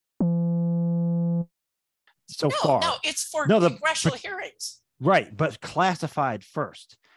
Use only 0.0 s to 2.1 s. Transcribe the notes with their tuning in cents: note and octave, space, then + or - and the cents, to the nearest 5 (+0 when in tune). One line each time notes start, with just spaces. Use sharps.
F3 -45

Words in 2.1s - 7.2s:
so no far, no it's for No, the- congressional hearings right? But classified first.